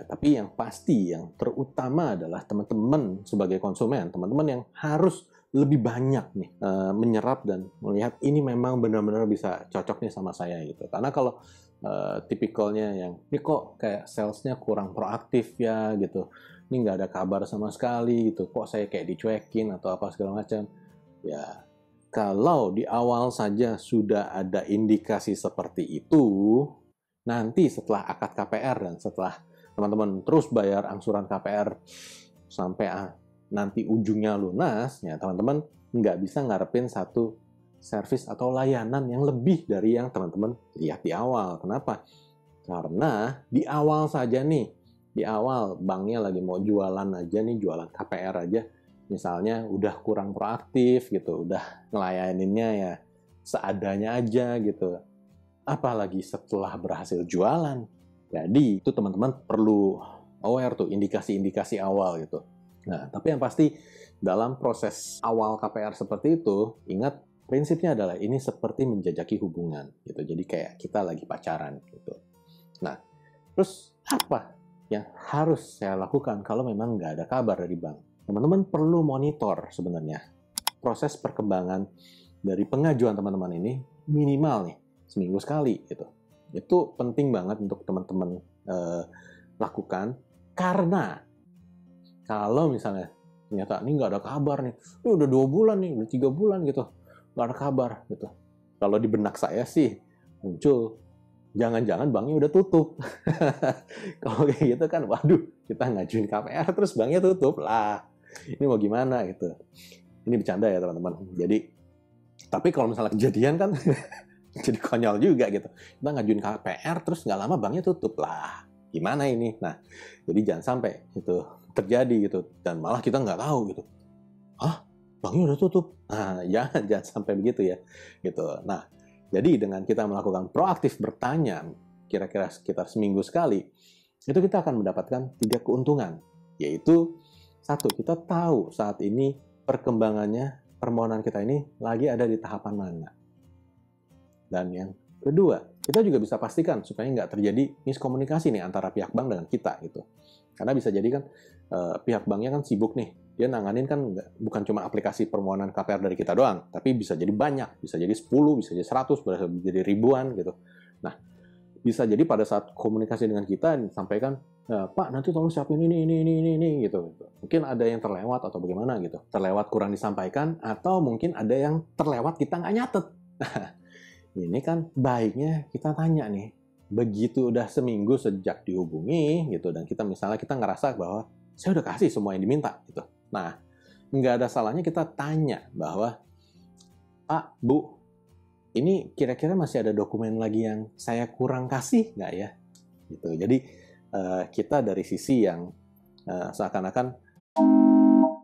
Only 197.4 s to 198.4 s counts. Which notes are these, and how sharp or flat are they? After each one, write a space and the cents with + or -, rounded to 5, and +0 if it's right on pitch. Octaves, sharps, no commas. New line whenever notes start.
A3 -40 C4 +0 D#4 +0